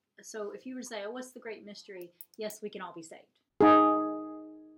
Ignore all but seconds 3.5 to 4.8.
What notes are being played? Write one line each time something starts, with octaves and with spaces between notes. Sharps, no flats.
D#4 G#4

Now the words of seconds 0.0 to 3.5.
So if you were to say, "Oh, what's the great mystery?" Yes, we can all be saved.